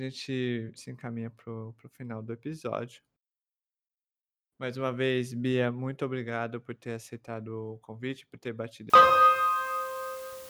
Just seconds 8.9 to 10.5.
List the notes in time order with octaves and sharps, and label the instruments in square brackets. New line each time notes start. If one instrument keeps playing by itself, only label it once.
[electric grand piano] C5 D#6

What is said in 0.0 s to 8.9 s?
gente se encaminha pro, pro final do episódio. Mais uma vez, Bia, muito obrigado por ter aceitado o convite, por ter batido